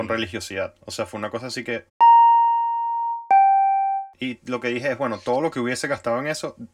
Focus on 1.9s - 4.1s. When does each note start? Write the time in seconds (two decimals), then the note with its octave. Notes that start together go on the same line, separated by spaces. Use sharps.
2.01 A#5
3.31 G5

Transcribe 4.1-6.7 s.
Y lo que dije es, bueno, todo lo que hubiese gastado en eso